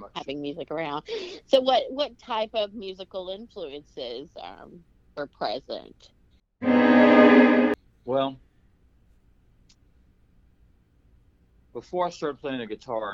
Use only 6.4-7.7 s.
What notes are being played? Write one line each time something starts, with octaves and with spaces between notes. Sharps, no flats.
B3 C4 D4 D#4 G#4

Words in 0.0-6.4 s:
much. Having music around. So what what type of musical influences um, were present?